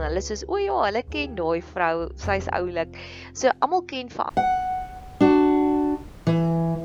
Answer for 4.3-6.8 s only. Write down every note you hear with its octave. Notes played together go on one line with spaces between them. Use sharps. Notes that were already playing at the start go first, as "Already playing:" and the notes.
F#5
D4 F#4
E3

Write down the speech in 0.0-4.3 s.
en hulle sê o ja, hulle ken daai vrou, sy's oulik. So almal ken vir